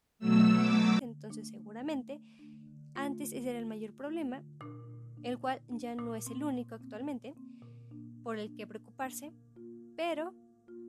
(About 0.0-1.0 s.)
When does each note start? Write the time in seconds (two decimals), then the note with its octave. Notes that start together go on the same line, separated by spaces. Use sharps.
0.19 B2 F#3 A3 E6
0.55 D6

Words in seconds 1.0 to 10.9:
entonces seguramente antes ese era el mayor problema, el cual ya no es el único actualmente por el que preocuparse, pero